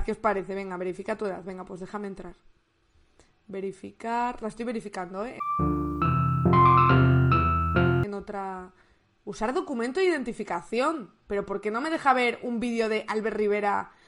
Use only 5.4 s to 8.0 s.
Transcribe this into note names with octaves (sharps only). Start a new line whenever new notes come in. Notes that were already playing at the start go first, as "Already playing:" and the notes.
Already playing: D6
D2 D3 F3
F2 C3 E3 E6
F2 C3 F3
C6
D6
E6
E2 C3 F3 F6
E2 E3 E6
F2 C3 F3 F6